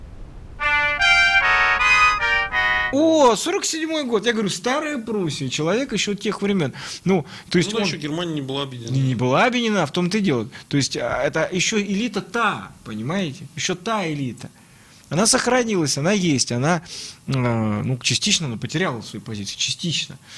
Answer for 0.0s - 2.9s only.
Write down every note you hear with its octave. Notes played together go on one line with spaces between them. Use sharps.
D4
F5 G5
E4 A4 A#4 C#5 D#5 F#5
D4 G#4 B4 C6 D#6
A#4 D5 G5
B3 F#4 G#4 D#5 B5